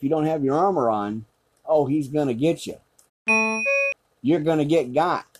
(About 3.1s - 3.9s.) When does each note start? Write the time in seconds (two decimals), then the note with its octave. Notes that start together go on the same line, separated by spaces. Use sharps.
3.28 A3 D#7
3.66 C#5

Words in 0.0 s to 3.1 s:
you don't have your armor on, oh, he's going to get you.